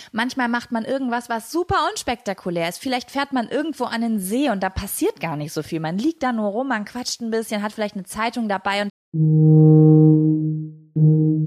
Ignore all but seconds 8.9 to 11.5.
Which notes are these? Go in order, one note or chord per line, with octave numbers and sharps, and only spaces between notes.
D#3
D#3